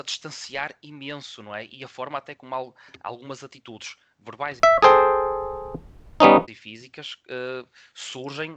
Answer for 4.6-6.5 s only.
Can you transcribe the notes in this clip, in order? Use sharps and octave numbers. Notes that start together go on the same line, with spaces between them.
E5
G#4 A4 C5 G5
G3 B3 C#4 D#4